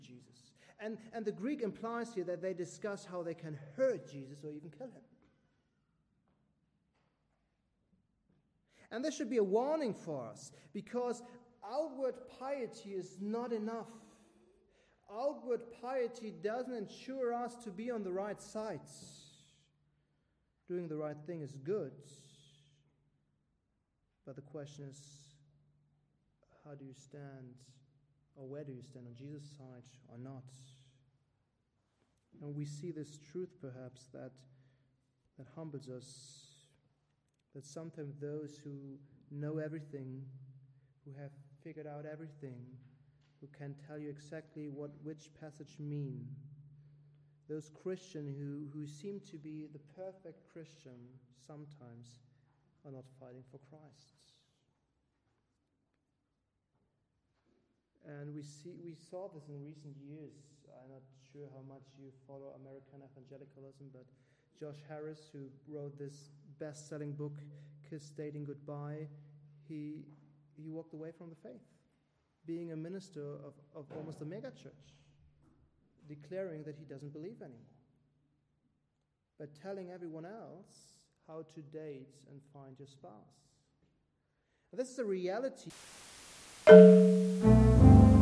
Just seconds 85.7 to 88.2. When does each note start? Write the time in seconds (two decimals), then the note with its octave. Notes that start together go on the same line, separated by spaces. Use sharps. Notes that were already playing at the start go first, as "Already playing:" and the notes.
86.67 F#3 A4 D#5
87.42 B1 A3
87.75 G1 D2 C4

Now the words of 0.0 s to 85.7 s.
Jesus. And, and the Greek implies here that they discuss how they can hurt Jesus or even kill him. And this should be a warning for us because outward piety is not enough. Outward piety doesn't ensure us to be on the right sides. Doing the right thing is good. But the question is how do you stand, or where do you stand, on Jesus' side or not? And we see this truth perhaps that, that humbles us that sometimes those who know everything, who have figured out everything, who can tell you exactly what which passage mean, those Christians who, who seem to be the perfect Christian sometimes are not fighting for Christ. And we see we saw this in recent years. I'm not sure how much you follow American evangelicalism, but Josh Harris, who wrote this best selling book, Kiss Dating Goodbye, he, he walked away from the faith, being a minister of, of almost a megachurch, declaring that he doesn't believe anymore, but telling everyone else how to date and find your spouse. This is a reality.